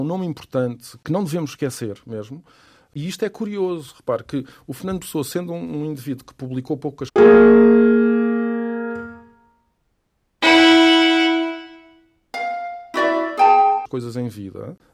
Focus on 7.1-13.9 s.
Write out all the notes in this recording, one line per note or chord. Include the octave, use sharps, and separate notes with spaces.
A#3 G#4
E4 F#5
F5
E4 F#4 D5 E5
G#4 G5 A5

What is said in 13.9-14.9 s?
coisas em vida,